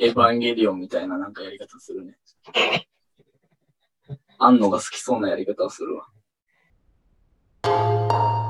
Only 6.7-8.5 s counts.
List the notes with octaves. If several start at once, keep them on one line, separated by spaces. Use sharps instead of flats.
A2 F3 G#4
A#5